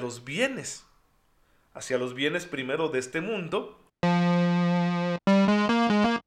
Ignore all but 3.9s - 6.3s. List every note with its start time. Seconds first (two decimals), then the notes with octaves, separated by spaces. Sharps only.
4.03 F3
5.27 G3
5.48 G#3
5.69 A#3
5.90 G#3
6.04 A#3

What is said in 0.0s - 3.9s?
los bienes, hacia los bienes primero de este mundo